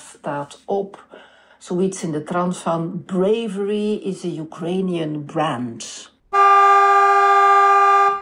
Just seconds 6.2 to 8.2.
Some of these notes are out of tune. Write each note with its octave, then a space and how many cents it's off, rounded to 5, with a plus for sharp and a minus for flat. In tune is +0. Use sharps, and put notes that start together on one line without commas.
G4 +25 F5 +15 G#5 -40